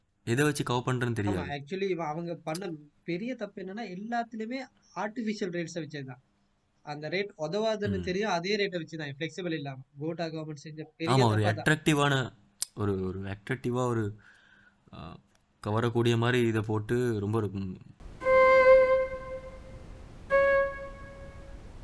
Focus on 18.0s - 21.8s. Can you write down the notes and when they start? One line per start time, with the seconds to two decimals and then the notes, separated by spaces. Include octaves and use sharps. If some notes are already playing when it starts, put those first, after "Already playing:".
18.25 C5
20.31 C#5